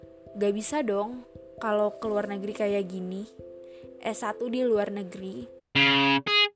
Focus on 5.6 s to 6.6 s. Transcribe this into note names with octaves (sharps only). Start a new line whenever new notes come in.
C#3
G#4